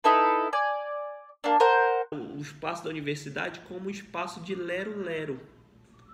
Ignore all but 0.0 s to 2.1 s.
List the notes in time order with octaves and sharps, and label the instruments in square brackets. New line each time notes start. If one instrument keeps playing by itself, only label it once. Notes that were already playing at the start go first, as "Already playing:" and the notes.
[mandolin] D#4 E4 A4 B4
D5 G#5
A#3 D4
A#4 C5 F#5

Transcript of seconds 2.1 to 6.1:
o espaço da universidade como um espaço de lero-lero.